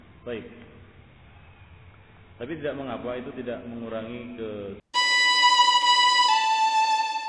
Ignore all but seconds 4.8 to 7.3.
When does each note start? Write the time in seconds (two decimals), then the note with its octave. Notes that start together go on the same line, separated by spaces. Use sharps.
4.95 B5
5.84 B5
6.28 A5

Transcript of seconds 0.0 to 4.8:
Baik. Tapi tidak mengapa itu tidak mengurangi ke